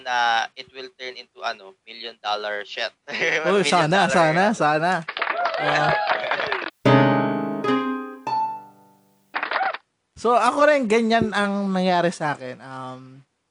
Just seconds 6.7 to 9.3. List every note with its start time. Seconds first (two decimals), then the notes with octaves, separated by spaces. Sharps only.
6.85 C3 D#3 G#3 A3 C#4 D4
7.64 C4 G#4
8.27 A5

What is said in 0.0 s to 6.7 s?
na it will turn into ano, million dollar shit. Oh, sana, dollar, sana, sana. Ah.